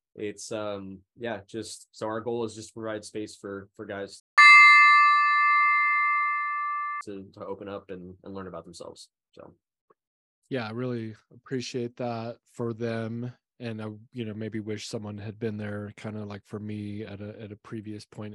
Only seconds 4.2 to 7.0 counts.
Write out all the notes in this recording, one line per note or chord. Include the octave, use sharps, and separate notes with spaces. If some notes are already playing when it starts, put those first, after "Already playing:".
D6 A6 C7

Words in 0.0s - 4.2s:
it's um yeah just so our goal is just to provide space for for guys